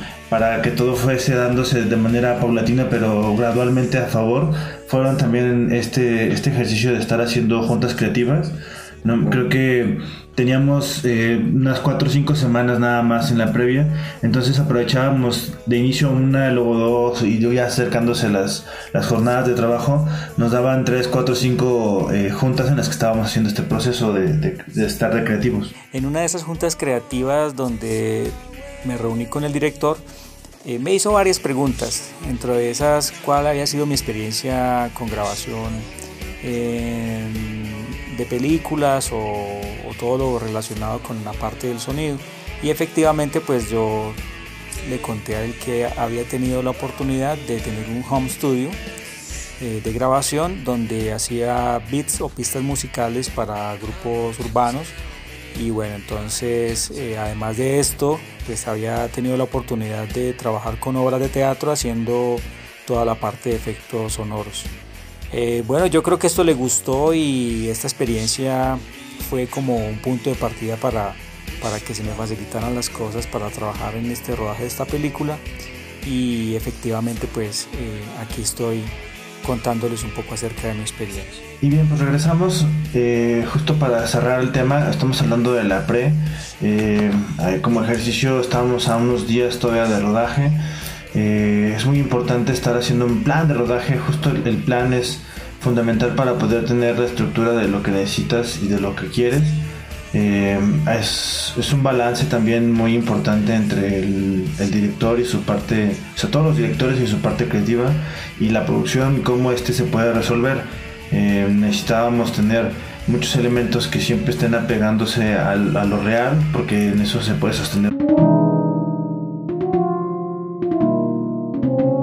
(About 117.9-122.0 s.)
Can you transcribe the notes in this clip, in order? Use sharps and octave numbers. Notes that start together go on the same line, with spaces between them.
C#4
D4
D#4
C3 D#3 E3 G#3 E4
F4
F#4
F3 F4
F4
E4
B2 D#3 G3 A#3 D#4
C#4
C3 C4
C#3 C#4